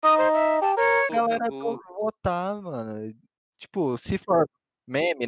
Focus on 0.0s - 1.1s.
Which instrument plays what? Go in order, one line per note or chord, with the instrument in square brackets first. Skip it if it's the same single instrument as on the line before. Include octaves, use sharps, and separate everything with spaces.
[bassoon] D#4 [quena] D#6
[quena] C5
E5
[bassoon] G4 [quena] A5
[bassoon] A#4 [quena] C#5